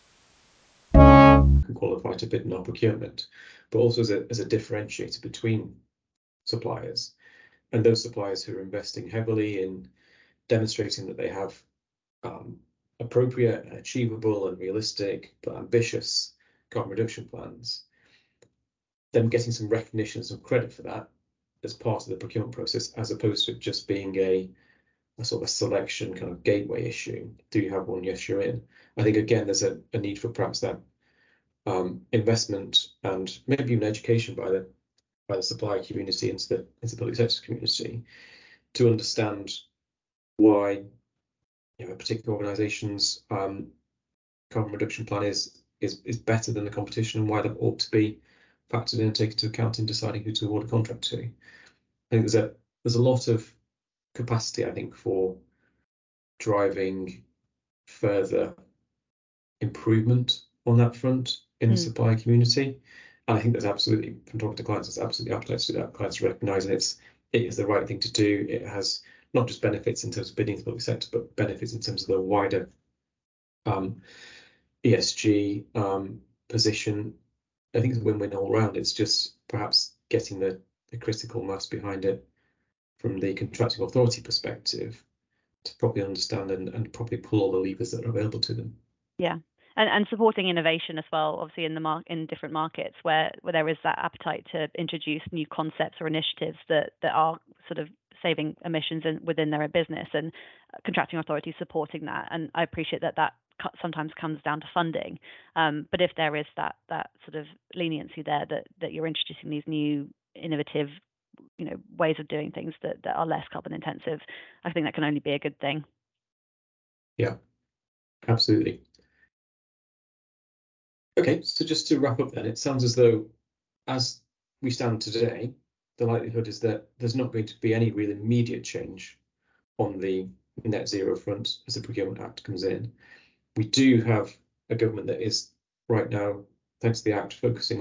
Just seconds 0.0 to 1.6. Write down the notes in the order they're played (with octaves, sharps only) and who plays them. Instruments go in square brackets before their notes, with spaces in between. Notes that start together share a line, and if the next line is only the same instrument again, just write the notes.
[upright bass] C#2 [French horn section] D3 C#4 D#5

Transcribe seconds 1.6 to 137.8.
can qualify to bid in our procurement, but also as a as a differentiator between suppliers and those suppliers who are investing heavily in demonstrating that they have um, appropriate, achievable, and realistic but ambitious carbon reduction plans. Them getting some recognition some credit for that as part of the procurement process, as opposed to just being a a sort of a selection kind of gateway issue. Do you have one? Yes, you're in. I think again, there's a, a need for perhaps that um, investment and maybe even education by the by the supplier community into the into the public sector community to understand why you know a particular organisation's um, carbon reduction plan is is is better than the competition and why that ought to be factored in and taken into account in deciding who to award a contract to. I think there's a there's a lot of capacity, I think, for driving further improvement on that front in the mm. supplier community. And I think there's absolutely, from talking to clients, there's absolutely appetite to do that. Clients recognise it's it is the right thing to do. It has not just benefits in terms of bidding the public sector, but benefits in terms of the wider um, ESG um, position. I think it's a win-win all round. It's just perhaps getting the, the critical mass behind it from the contracting authority perspective to properly understand and, and properly pull all the levers that are available to them. Yeah. And, and supporting innovation as well, obviously in the mar- in different markets where, where there is that appetite to introduce new concepts or initiatives that, that are sort of saving emissions in, within their business and contracting authorities supporting that. And I appreciate that that sometimes comes down to funding. Um, but if there is that that sort of leniency there that that you're introducing these new innovative you know ways of doing things that, that are less carbon intensive i think that can only be a good thing yeah absolutely okay so just to wrap up then it sounds as though as we stand today the likelihood is that there's not going to be any real immediate change on the net zero front as the Procurement Act comes in. We do have a government that is right now, thanks to the Act, focusing